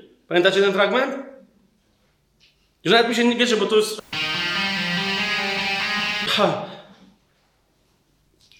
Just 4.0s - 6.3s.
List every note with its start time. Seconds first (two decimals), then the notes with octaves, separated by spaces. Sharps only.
4.14 D#3
4.35 F3
4.55 G3
4.76 F3
4.97 G3
5.17 G#3
5.38 G3
5.58 G3
5.80 G#3
6.00 G#3